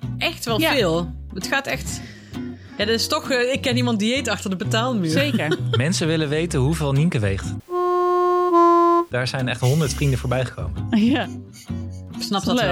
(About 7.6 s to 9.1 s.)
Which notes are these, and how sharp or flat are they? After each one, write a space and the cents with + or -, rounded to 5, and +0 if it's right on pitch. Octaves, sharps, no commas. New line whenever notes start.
F4 +40
F4 -35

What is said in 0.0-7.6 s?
echt wel Ja. veel. Het gaat echt... Ja, dat is toch... eh, ik ken iemand dieet achter de betaalmuur. Zeker. Mensen willen weten hoeveel Nienke weegt.